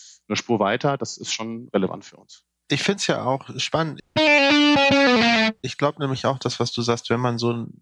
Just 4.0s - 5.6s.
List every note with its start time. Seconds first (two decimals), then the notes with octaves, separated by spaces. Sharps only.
4.17 D#4
4.27 D4
4.38 C#4
4.50 D4
4.76 C#4
4.91 C#4
5.07 B3
5.16 A3
5.21 A#3
5.36 A3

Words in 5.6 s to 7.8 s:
Ich glaube nämlich auch, das, was du sagst, wenn man so